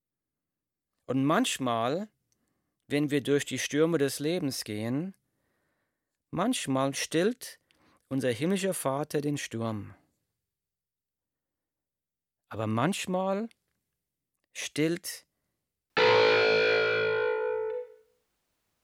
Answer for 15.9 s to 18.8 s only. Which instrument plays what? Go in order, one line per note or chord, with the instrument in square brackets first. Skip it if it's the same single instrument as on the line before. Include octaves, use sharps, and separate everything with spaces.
[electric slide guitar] A4 B4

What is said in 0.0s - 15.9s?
Und manchmal, wenn wir durch die Stürme des Lebens gehen, manchmal stillt unser himmlischer Vater den Sturm. Aber manchmal stillt